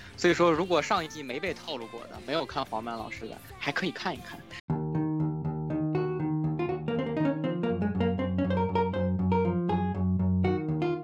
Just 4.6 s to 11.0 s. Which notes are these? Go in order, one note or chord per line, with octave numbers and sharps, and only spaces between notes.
D#2
D#3
D#2
D#2
D#3
D#2 F#4
D#3
D#2
F4
D#2 F#4
A#3
D#2 C4
A#3
D#3 D#4
C#4
F3 C4
A#3
F#2
G#3
F#2
A#3
F#2 C4
C#4
F#2
C5
A#4
F#2
A#4
F#2 C5
F#2
A#4
F3
F#2 G#4
F#2
F#2
D#3 F#4
D#2
F4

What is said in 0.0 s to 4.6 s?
所以说，如果上一季没被套路过的，没有看黄曼老师的，还可以看一看。